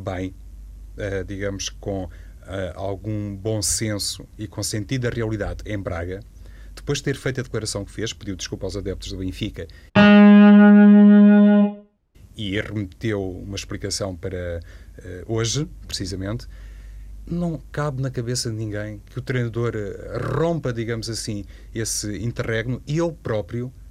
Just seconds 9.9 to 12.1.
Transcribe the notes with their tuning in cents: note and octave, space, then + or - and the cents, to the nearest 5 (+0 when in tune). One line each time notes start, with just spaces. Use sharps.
G#3 -15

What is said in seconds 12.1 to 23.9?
e remeteu uma explicação para hoje, precisamente, não cabe na cabeça de ninguém que o treinador eh, rompa, digamos assim, esse interregno e ele próprio